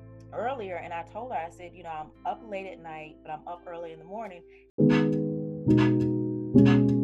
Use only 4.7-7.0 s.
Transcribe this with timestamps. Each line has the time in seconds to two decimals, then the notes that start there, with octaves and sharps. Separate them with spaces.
4.78 D#3 G#3 B3 G#4
5.66 B2 G#3 B3 D#4 F#4
6.54 B2 G#3 C#4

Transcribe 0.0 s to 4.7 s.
earlier and I told her, I said, you know, I'm up late at night, but I'm up early in the morning.